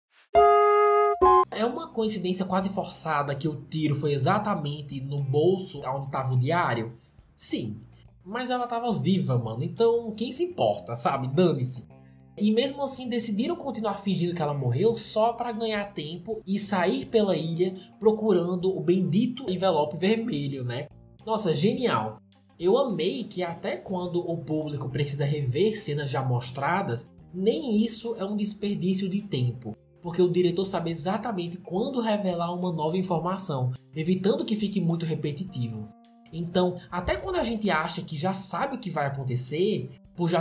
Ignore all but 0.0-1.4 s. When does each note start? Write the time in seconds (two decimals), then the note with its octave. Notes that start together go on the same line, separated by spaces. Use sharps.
0.35 G#4 F5
1.21 F#4 G#5 C6